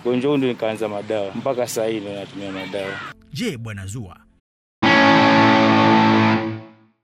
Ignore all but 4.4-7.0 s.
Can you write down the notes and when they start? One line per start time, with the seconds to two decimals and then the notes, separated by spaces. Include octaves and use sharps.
4.83 A2 C#4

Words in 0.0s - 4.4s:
Ugonjwa huu ndio nikaanza madawa, mpaka saa hii ndio natumia madawa. Je, Bwana Zua,